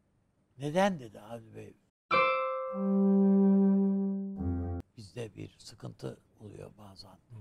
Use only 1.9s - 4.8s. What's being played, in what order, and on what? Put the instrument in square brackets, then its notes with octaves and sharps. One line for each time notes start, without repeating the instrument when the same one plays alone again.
[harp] C5 D6 E6
[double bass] G3
F2